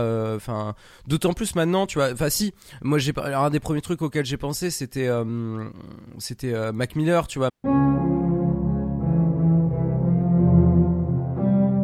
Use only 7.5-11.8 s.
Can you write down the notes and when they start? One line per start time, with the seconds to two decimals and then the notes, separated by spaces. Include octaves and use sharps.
7.64 C#2 C#3 C#4
7.99 F3
8.32 C#2 C#3
8.65 C#3
8.99 F2 C#3 E3
9.33 E3
9.66 C2 C3 E3
10.00 F3
10.34 E2 C3
11.01 F2 C3
11.35 G3